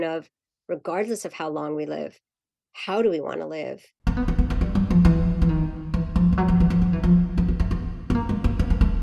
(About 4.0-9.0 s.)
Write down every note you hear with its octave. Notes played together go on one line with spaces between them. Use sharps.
C4
B3
C4
B3
A3
G3
G3
F3
E3
E3
D#3
E3
F3
F3
F#3
F3
E3
F3
F3
E3
F3
B3
A#3
A3
B3
B3
A#3
G#3
A#3
B3
A#3
A3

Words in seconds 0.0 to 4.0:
of regardless of how long we live, how do we want to live?